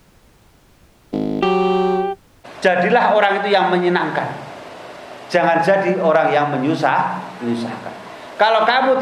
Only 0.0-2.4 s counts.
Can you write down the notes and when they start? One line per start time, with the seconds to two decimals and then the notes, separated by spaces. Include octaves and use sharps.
1.12 G#1
1.43 F#3 G4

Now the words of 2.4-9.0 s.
jadilah orang itu yang menyenangkan. Jangan jadi orang yang menyusah menyusahkan. Kalau kamu